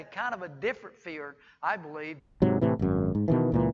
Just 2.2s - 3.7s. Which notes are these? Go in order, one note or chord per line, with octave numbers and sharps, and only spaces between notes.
G#2 C3 F#3
A2 C3 E3
G#1 F#2
G#2
B2 D#3 E3
C#2 A#2 E3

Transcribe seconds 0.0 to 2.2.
kind of a different fear, I believe,